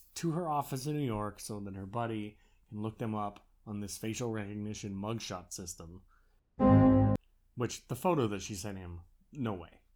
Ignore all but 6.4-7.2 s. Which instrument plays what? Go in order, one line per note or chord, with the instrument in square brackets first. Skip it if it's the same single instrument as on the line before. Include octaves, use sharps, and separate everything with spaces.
[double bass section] G#1 G#2 G#3 C4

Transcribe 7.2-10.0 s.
which the photo that she sent him no way.